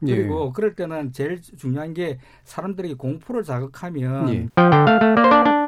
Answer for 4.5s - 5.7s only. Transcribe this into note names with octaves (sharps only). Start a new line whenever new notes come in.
F3 G5
D3 G5
A3 F5
A3
A#3 D5
C5
D4 D5
D4